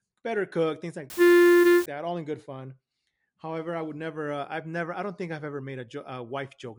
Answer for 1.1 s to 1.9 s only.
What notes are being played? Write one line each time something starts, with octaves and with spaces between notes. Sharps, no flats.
F4
F4